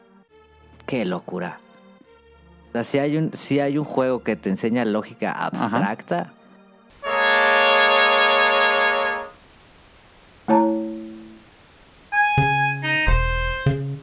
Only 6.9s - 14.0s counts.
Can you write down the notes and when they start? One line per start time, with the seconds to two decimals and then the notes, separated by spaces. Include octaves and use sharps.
7.05 G#3 A#3 A4 C#5
10.48 A3 E4 C#5 A5 A#5
12.13 G#5
12.38 C#3
12.83 D#4
13.07 E1 C5
13.66 C#3